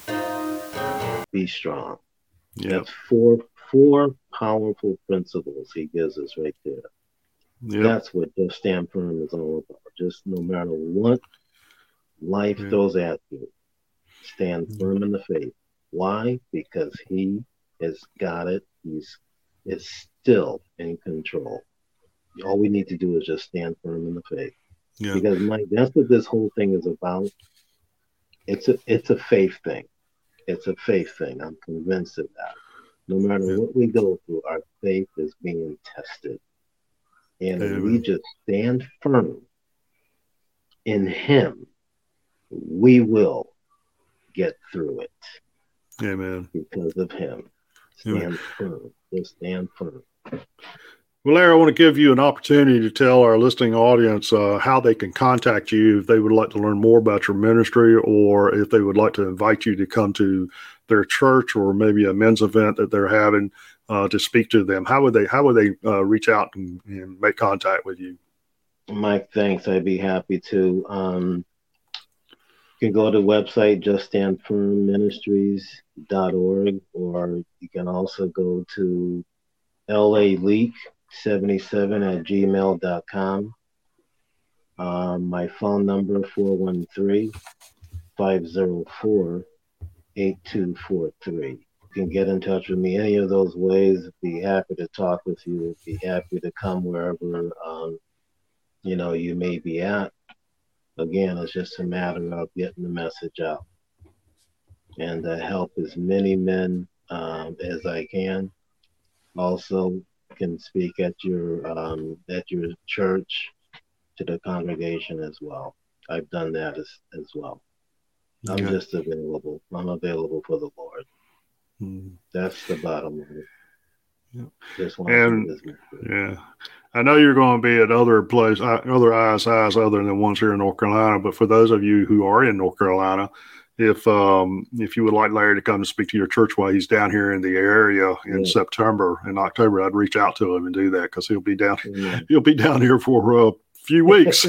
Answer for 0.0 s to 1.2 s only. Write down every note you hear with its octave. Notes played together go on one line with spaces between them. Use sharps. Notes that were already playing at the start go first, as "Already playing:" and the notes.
D#4 F4 C5
F2 C#3 C4
F#2 A#2 D3